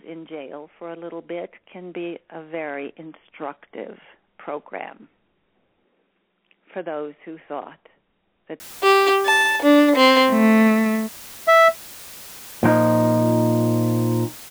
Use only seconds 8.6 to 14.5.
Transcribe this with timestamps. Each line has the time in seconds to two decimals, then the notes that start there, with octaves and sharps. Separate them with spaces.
8.82 G4
9.25 A5
9.62 D4
9.95 C4
10.31 A3
11.48 E5
12.63 A#2 F3 D#4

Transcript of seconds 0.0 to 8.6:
in jail for a little bit can be a very instructive program for those who thought that